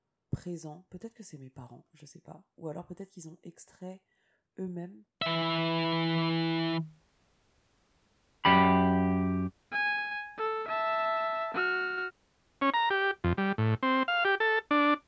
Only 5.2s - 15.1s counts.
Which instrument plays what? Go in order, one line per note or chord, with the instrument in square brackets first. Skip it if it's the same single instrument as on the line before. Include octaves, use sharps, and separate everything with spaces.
[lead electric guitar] E3 E5
[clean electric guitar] F#2 G4 B5
[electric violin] G#5
A4
E5 A5
F#4 F6
[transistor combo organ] C#4
A#5
G4
F2
G3
A2
C4
F5
G4
A4
D4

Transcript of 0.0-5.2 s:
présent. Peut-être que c'est mes parents, je sais pas. Ou alors peut-être qu'ils ont extrait eux-mêmes